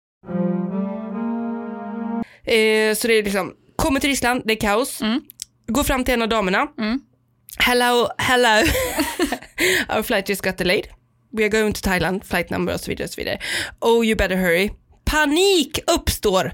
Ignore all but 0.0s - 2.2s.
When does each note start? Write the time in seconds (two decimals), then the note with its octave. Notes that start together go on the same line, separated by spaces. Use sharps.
0.25 F3 G3
0.69 G3 A3
1.14 G#3 A#3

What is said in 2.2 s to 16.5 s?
Eh, så det är liksom, kommer till Ryssland, det är kaos. Går fram till en av damerna. Mm. Hello, hello. Our flight just got delayed. We are going to Thailand, flight number och så vidare. Och så vidare. Oh, you better hurry. Panik uppstår.